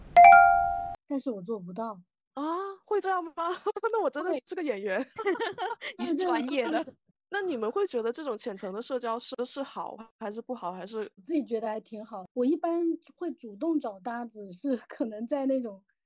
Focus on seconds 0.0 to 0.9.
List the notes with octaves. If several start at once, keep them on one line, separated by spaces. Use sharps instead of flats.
F5
G5
F6